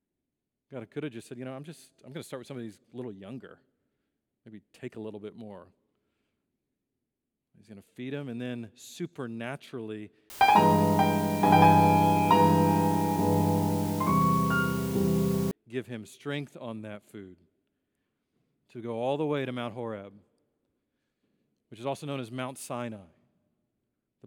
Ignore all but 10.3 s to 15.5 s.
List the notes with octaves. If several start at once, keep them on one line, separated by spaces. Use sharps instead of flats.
G5
G#5
G2 E3 G#3 A#5
G5
G2 E3 G#3 G#5
G5
G#5
G2 E3 G#3 A#5
G2 E3 G#3
C6
E2 C3 G3 C#6
F6
E2 C3 G3